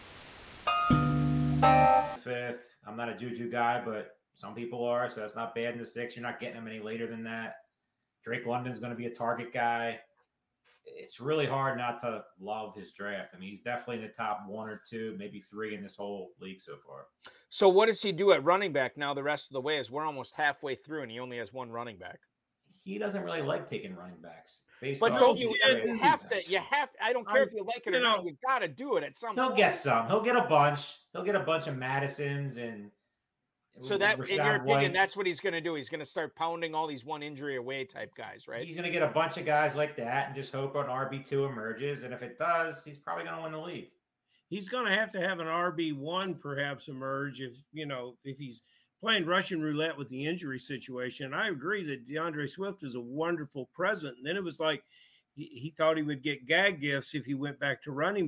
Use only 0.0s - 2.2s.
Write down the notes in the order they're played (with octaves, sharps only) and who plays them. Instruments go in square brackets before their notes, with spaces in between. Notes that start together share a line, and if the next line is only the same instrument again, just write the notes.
[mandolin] F5 D#6
[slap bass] D2 D3 B3
[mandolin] C4 D4 D#4